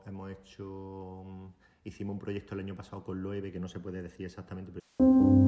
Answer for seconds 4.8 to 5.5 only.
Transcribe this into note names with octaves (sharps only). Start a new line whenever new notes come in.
C4
G2